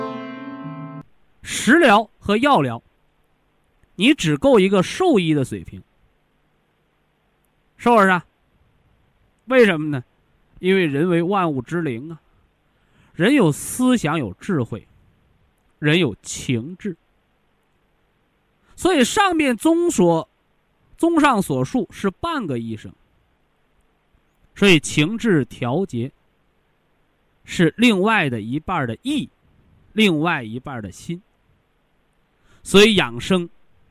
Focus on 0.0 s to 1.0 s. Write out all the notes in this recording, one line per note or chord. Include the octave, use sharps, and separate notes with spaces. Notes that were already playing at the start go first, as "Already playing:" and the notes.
Already playing: C3 A3 A#3 C4
A#3
C#4
D#3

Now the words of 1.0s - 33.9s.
食疗和药疗，你只够一个兽医的水平，是不是？为什么呢？因为人为万物之灵啊，人有思想、有智慧，人有情志，所以上面综所、综上所述是半个医生，所以情志调节。是另外的一半的意，另外一半的心。所以养生，